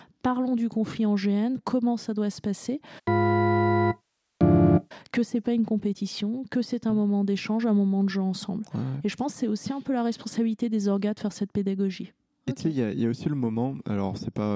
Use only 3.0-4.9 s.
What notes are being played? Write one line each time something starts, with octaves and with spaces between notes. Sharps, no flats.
G#2 F4 B5
F2 G#2 D3 E3 F3 D4